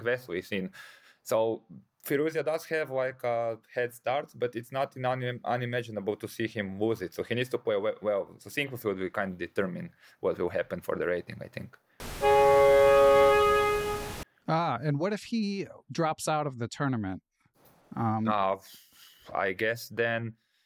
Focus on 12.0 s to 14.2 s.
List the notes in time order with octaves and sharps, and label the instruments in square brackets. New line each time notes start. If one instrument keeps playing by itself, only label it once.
[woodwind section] G#4 [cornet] C#5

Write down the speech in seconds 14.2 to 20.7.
Ah, and what if he drops out of the tournament? Um, uh, I guess then